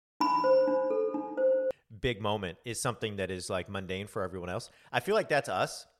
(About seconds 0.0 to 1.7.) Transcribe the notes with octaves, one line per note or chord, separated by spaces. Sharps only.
D4 B5
C5
D4
A4
D4
C5